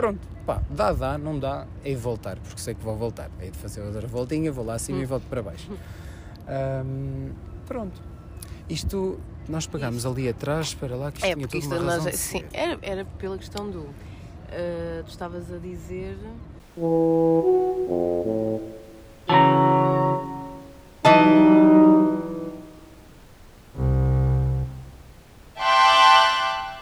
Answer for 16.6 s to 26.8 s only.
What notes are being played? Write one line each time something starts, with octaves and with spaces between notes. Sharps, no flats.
E3
F#4
F2
A2
C#3 E3 F#3 A5 A#5
E3 F#3 G3 D#4 D#5 A5
C2
E5 G5 A5 C6 D6 F#6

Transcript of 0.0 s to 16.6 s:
Pronto, pá, dá, dá, não dá, é de voltar, porque sei que vou voltar. É de fazer outra voltinha, vou lá acima e Hum. volto para baixo. Pronto. Isto, nós pegámos ali atrás, para lá, que isto É, tinha tudo uma nós, razão de sim, era, era pela questão do. ah, tu estavas a dizer